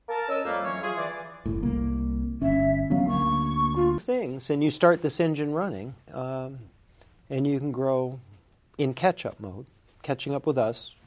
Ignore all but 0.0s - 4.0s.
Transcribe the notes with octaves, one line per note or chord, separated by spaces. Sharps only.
A#4 A5
C#4 D#5 E6
F2 G3 A3 A#3
E3 F#3 C#4 C#5
F4 G#4
E3 D5
F#1 A2
C2 A#3
G1 C#4 E5
F#3 B3 C#4 F5
D2 A#3 C#6
F4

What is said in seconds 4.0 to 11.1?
things, and you start this engine running, um, and you can grow in catch up mode, catching up with us